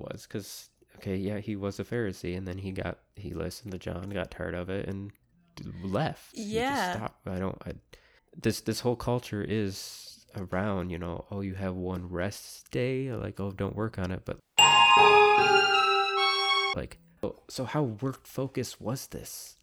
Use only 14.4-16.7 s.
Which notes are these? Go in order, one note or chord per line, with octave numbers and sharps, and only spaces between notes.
G#5 A#5 C6 D#6 F7
G#4 G#5
G4 F6
E6
C#6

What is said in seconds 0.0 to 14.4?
was because okay, yeah, he was a Pharisee, and then he got he listened to John, got tired of it, and left. Yeah. stopped. I don't. I, this this whole culture is around. You know, oh, you have one rest day, like oh, don't work on it, but